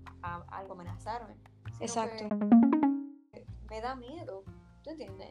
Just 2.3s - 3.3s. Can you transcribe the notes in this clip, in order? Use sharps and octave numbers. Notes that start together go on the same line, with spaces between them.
G#3
G#3
A#3
C#4
D#4
C#4